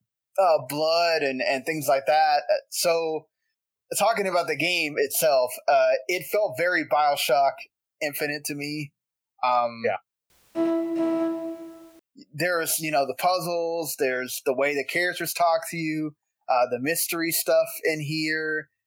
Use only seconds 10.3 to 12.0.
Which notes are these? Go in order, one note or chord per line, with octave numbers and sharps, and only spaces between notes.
E4
E4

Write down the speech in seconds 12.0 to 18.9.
There's you know the puzzles. There's the way the characters talk to you. Uh, the mystery stuff in here.